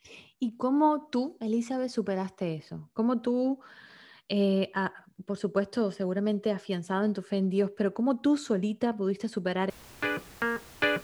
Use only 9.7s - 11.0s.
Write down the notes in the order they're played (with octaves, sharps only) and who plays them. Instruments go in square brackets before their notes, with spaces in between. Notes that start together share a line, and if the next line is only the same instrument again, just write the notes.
[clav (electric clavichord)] D4 G#4 B4 D5
A#3
D4 G#4 B4 D5